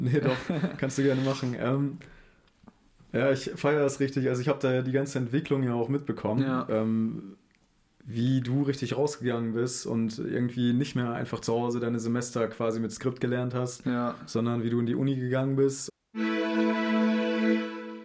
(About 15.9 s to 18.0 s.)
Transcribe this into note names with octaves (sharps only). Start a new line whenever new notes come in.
A3 E4 B4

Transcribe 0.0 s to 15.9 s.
Nee, doch, kannst du gerne machen. Ähm, ja, ich feiere das richtig. Also ich habe da ja die ganze Entwicklung ja auch mitbekommen. Ja. Ähm, wie du richtig rausgegangen bist und irgendwie nicht mehr einfach zu Hause deine Semester quasi mit Skript gelernt hast, ja. sondern wie du in die Uni gegangen bist.